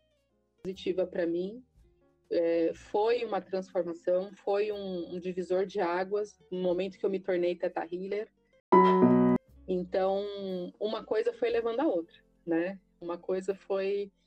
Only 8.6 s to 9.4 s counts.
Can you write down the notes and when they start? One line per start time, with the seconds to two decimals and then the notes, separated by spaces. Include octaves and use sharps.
8.72 F#3 B5
9.02 B2